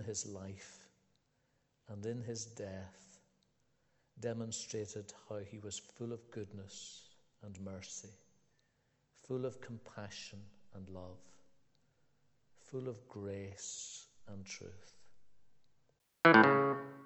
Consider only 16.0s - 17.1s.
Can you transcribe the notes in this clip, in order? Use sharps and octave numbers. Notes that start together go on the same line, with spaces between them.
E3
A2
C#3